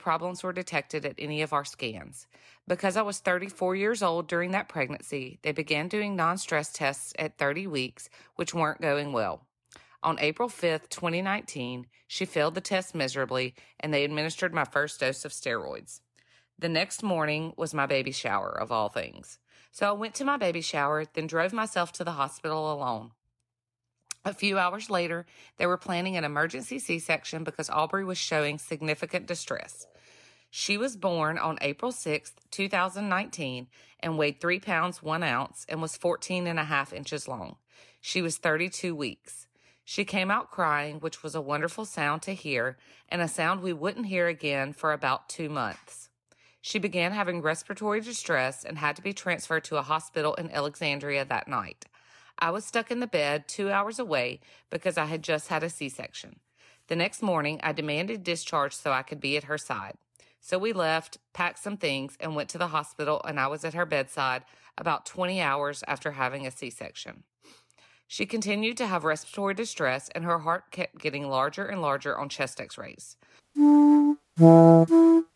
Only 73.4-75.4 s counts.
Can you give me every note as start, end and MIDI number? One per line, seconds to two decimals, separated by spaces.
73.57 74.10 62
74.38 74.83 52
74.89 75.18 64